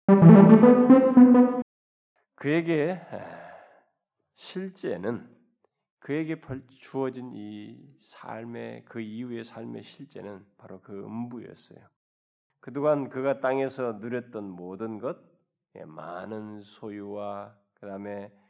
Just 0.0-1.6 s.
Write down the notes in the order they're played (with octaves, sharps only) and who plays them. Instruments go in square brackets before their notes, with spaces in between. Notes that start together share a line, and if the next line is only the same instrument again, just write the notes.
[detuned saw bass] G3
E3
A3
G3
A3
B3
C4
B3
B3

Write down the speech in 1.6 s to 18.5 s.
그에게 실제는 그에게 주어진 이 삶의 그 이후의 삶의 실제는 바로 그 음부였어요. 그동안 그가 땅에서 누렸던 모든 것, 예, 많은 소유와 그 다음에